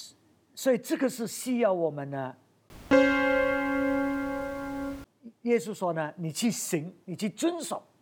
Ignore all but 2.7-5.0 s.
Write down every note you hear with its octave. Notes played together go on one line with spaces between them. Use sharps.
C#4 C5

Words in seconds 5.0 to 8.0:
耶稣说呢，你去行，你去遵守，